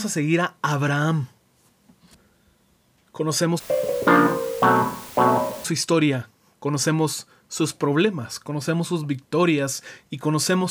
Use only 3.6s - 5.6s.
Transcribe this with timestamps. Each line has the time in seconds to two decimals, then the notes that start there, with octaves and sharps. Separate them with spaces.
3.70 C5 D5
3.88 B4 C#5
4.07 C#3 F3 A#3 D4 A#4 C5
4.62 B2 F#3 A3 C4
5.17 B2 F#3 A3 C4 C5 D5
5.28 E5
5.36 C#5 D#5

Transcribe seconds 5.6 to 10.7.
su historia, conocemos sus problemas, conocemos sus victorias y conocemos